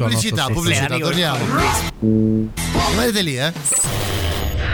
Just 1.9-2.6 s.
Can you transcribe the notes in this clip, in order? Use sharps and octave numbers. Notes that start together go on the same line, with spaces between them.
A2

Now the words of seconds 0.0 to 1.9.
al nostro pubblicità, pubblicità, torniamo.